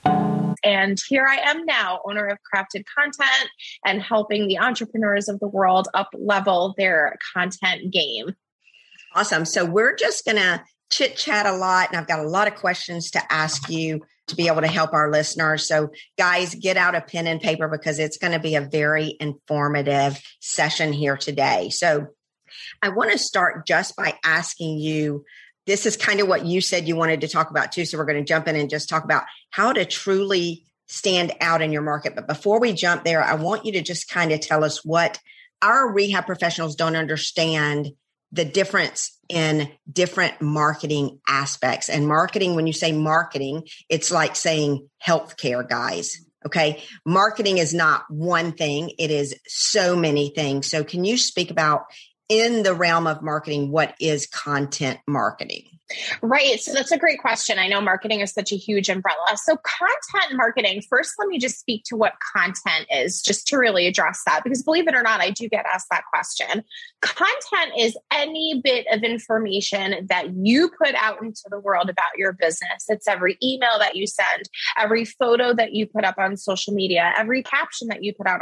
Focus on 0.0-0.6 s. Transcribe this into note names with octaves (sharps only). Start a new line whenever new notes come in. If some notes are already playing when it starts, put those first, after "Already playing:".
D3 F3 G#3 F#5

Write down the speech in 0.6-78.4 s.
And here I am now, owner of Crafted Content and helping the entrepreneurs of the world up level their content game. Awesome. So we're just going to chit chat a lot, and I've got a lot of questions to ask you to be able to help our listeners. So, guys, get out a pen and paper because it's going to be a very informative session here today. So, I want to start just by asking you this is kind of what you said you wanted to talk about too. So, we're going to jump in and just talk about how to truly stand out in your market. But before we jump there, I want you to just kind of tell us what our rehab professionals don't understand the difference in different marketing aspects. And marketing, when you say marketing, it's like saying healthcare, guys. Okay. Marketing is not one thing, it is so many things. So, can you speak about in the realm of marketing, what is content marketing? Right. So that's a great question. I know marketing is such a huge umbrella. So, content marketing, first, let me just speak to what content is, just to really address that, because believe it or not, I do get asked that question. Content is any bit of information that you put out into the world about your business. It's every email that you send, every photo that you put up on social media, every caption that you put out